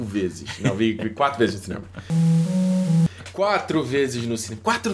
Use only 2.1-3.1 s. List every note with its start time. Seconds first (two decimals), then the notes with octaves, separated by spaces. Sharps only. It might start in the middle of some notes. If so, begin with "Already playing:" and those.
Already playing: E3
2.46 F#3
2.87 E3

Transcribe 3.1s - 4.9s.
Quatro vezes no cinema. Quatro